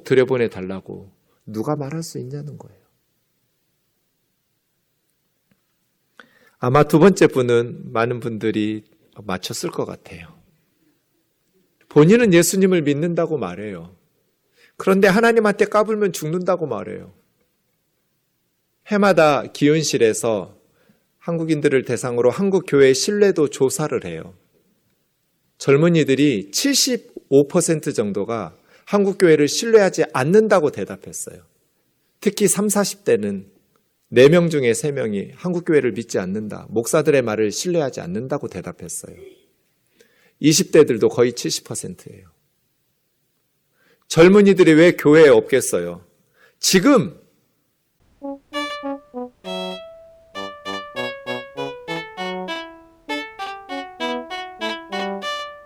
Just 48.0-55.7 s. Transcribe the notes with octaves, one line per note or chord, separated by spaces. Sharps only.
C#4
D4 D5
C#4
B3
F#3 E5
G2 D5
G2 D5
B2 C#5
B2 C#5
C#3 B4
E3 A4
F#3 F#4
E4
D4 A4
G4
C#4 F#4
B3 E4
F#4
A3 E4
G3 F#4
D5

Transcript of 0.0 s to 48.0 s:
들여보내 달라고 누가 말할 수 있냐는 거예요. 아마 두 번째 분은 많은 분들이 맞췄을 것 같아요. 본인은 예수님을 믿는다고 말해요. 그런데 하나님한테 까불면 죽는다고 말해요. 해마다 기은실에서 한국인들을 대상으로 한국 교회 신뢰도 조사를 해요. 젊은이들이 75% 정도가 한국 교회를 신뢰하지 않는다고 대답했어요. 특히 3, 40대는 4명 중에 3명이 한국 교회를 믿지 않는다. 목사들의 말을 신뢰하지 않는다고 대답했어요. 20대들도 거의 70%예요. 젊은이들이 왜 교회에 없겠어요? 지금